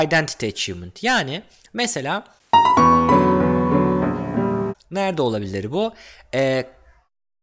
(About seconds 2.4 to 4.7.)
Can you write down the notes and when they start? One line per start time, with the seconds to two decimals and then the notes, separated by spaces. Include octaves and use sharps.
2.53 A#5
2.65 B5
2.77 E2 C#6
3.09 D3 F#3 B5
3.40 E2
3.71 D3 F#3
4.02 A#1
4.34 A#2 G3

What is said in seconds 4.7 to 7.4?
nerede olabilir bu? Ee,